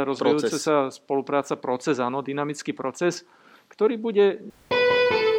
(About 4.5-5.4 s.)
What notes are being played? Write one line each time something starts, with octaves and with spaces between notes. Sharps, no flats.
B4
B4
A4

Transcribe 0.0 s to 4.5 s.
rozvíjajúce sa spolupráca, proces, áno, dynamický proces, ktorý bude